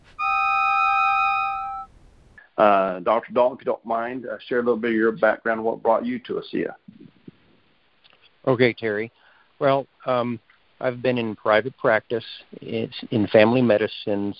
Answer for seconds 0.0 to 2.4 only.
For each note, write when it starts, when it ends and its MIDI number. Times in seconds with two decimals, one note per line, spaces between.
0.20 1.81 79
0.20 1.69 87
0.20 1.81 88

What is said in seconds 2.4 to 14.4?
uh, Dr. Dalton, if you don't mind, uh, share a little bit of your background, what brought you to ASEA. Okay, Terry. Well, um, I've been in private practice in family medicine